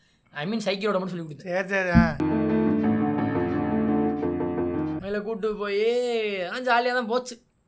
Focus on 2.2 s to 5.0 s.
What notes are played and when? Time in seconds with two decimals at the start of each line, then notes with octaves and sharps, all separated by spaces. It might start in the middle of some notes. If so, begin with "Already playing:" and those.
Already playing: F2 D#3
2.31 A3
2.49 A3
2.66 G2
2.83 A1
3.00 D3
3.18 A1
3.35 F2
3.53 D3
3.71 A3
3.88 D3
4.04 D3
4.22 F2
4.40 F2
4.57 F2
4.74 D#3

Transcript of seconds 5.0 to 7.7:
அதில் கூட்டு போய் ஜாலியாக தான் போச்சு.